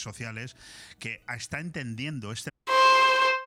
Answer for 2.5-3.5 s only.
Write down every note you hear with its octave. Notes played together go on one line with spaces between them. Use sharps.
C5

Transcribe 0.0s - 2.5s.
sociales, que está entendiendo este